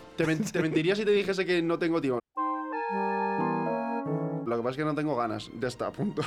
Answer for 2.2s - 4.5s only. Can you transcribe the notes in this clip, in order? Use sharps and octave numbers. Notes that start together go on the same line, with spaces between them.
D#4 C5 G5
A#4 G#5 A5
G3
E3 B3 C6
A#3 C#4 E5
D#3 E3 A4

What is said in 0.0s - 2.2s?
te, men- te mentiría si te dijese que no tengo tiempo.